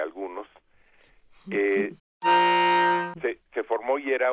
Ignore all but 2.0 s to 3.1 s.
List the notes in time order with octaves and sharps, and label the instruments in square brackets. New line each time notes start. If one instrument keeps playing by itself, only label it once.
[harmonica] F3 A#5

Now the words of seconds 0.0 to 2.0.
algunos, eh,